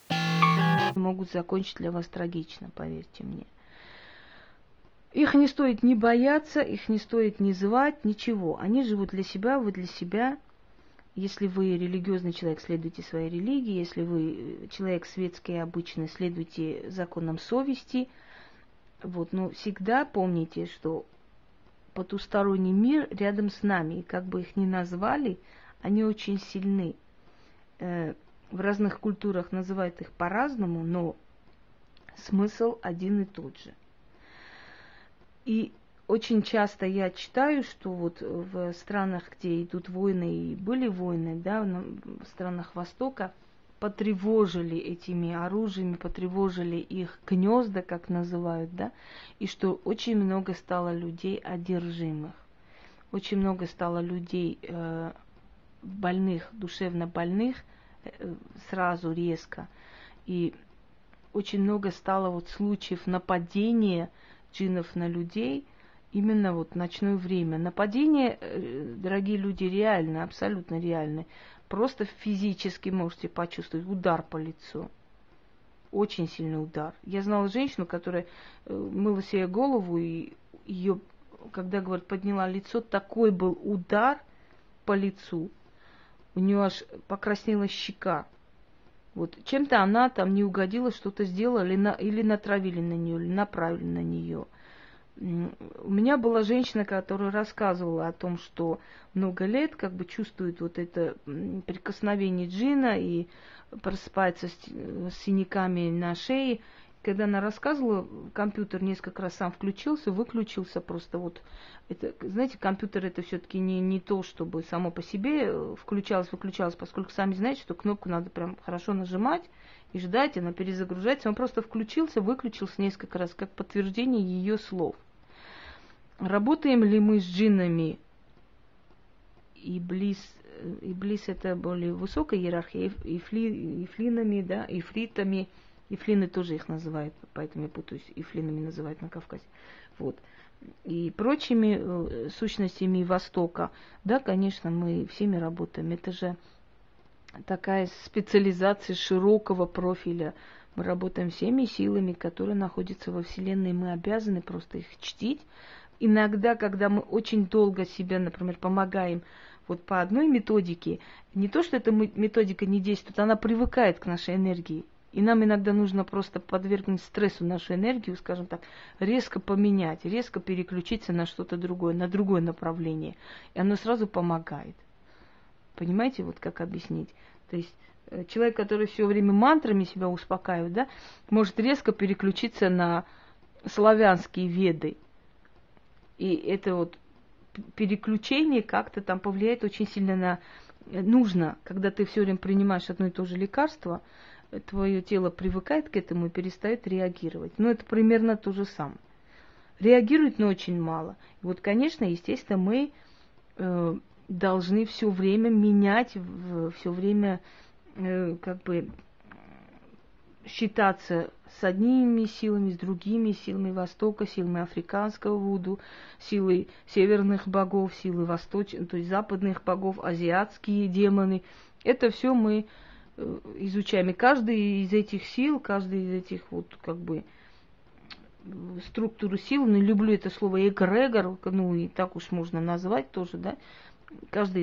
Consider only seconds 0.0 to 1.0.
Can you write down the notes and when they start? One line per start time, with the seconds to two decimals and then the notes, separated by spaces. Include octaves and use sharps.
0.11 E3 G5
0.42 C#6 D6
0.57 G3 G4 G#5
0.78 C2 F4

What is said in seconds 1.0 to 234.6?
могут закончить для вас трагично, поверьте мне. Их не стоит не бояться, их не стоит не звать, ничего. Они живут для себя, вы для себя. Если вы религиозный человек, следуйте своей религии. Если вы э, человек светский и обычный, следуйте законам совести. Вот, но всегда помните, что потусторонний мир рядом с нами. И как бы их ни назвали, они очень сильны в разных культурах называют их по-разному, но смысл один и тот же. И очень часто я читаю, что вот в странах, где идут войны и были войны, да, в странах Востока, потревожили этими оружиями, потревожили их гнезда, как называют, да, и что очень много стало людей одержимых, очень много стало людей э, больных, душевно больных э, сразу резко. И очень много стало вот случаев нападения джинов на людей именно вот в ночное время. Нападение, э, дорогие люди, реально, абсолютно реальны. Просто физически можете почувствовать удар по лицу. Очень сильный удар. Я знала женщину, которая э, мыла себе голову, и ее, когда, говорит, подняла лицо, такой был удар по лицу у нее аж покраснела щека. Вот чем-то она там не угодила, что-то сделала, или, на, или натравили на нее, или направили на нее. У меня была женщина, которая рассказывала о том, что много лет как бы чувствует вот это прикосновение джина и просыпается с, с синяками на шее. Когда она рассказывала, компьютер несколько раз сам включился, выключился просто вот. Это, знаете, компьютер это все-таки не, не то, чтобы само по себе включалось, выключалось, поскольку сами знаете, что кнопку надо прям хорошо нажимать и ждать, она перезагружается. Он просто включился, выключился несколько раз, как подтверждение ее слов. Работаем ли мы с джиннами и близ, и близ это более высокая иерархия, и фли, и флинами, да, и фритами, и флины тоже их называют, поэтому я путаюсь, и флинами называют на Кавказе. Вот. И прочими э, сущностями Востока, да, конечно, мы всеми работаем. Это же такая специализация широкого профиля. Мы работаем всеми силами, которые находятся во Вселенной. Мы обязаны просто их чтить, иногда, когда мы очень долго себя, например, помогаем вот по одной методике, не то, что эта методика не действует, она привыкает к нашей энергии. И нам иногда нужно просто подвергнуть стрессу нашу энергию, скажем так, резко поменять, резко переключиться на что-то другое, на другое направление. И оно сразу помогает. Понимаете, вот как объяснить? То есть э, человек, который все время мантрами себя успокаивает, да, может резко переключиться на славянские веды. И это вот переключение как-то там повлияет очень сильно на... Э, нужно, когда ты все время принимаешь одно и то же лекарство, твое тело привыкает к этому и перестает реагировать. Но это примерно то же самое. Реагирует, но очень мало. И вот, конечно, естественно, мы э, должны все время менять, все время э, как бы считаться с одними силами, с другими силами Востока, силами африканского вуду, силой северных богов, силой восточных, то есть западных богов, азиатские демоны. Это все мы изучаем. И каждый из этих сил, каждый из этих вот как бы структуру сил, ну, люблю это слово эгрегор, ну, и так уж можно назвать тоже, да, каждый